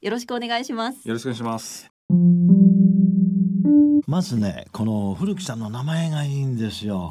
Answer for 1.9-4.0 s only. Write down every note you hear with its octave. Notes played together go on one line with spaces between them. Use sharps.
F3
G3
D4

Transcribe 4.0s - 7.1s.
まずね、この古木さんの名前がいいんですよ。